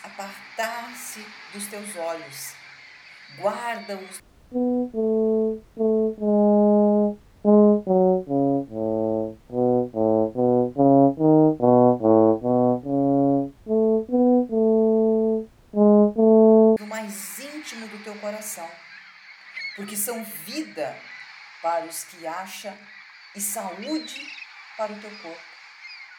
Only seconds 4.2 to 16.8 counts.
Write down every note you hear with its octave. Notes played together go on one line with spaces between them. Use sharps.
B3
A3
A3
G#3
G#3
F#3
C#3
A2
B2
A2
B2
C#3
D#3
B2
A2
B2
C#3
A3
B3
A3
G#3
A3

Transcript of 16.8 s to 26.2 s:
no mais íntimo do teu coração, porque são vida para os que acham e saúde para o teu corpo.